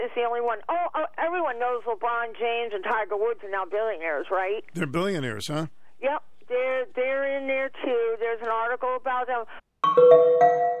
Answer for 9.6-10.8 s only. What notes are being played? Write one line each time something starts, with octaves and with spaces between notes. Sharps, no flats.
C#6
B4
E5
F5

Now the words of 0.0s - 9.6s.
is the only one. Oh, oh, everyone knows LeBron James and Tiger Woods are now billionaires, right? they're billionaires, huh? Yep, they're they're in there too. There's an article about them.